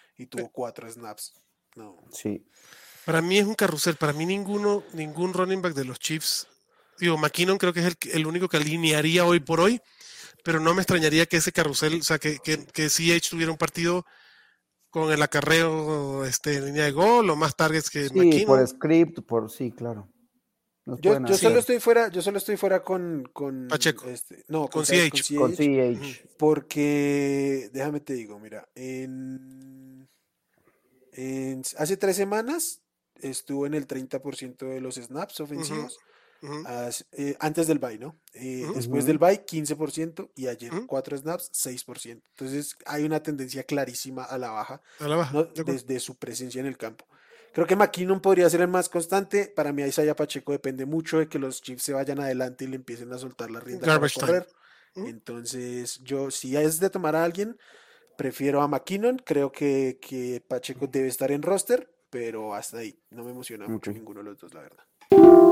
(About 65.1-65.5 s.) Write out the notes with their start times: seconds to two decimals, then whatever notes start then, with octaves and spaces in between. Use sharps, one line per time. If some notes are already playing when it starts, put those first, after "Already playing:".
65.12 G4
65.18 E4
65.23 F4